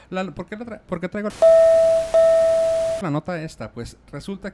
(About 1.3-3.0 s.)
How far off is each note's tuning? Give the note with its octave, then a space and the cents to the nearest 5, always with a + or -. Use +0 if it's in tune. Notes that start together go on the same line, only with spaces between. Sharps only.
E5 -10
E5 -10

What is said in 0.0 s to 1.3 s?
la- ¿por, qué la tra- por qué traigo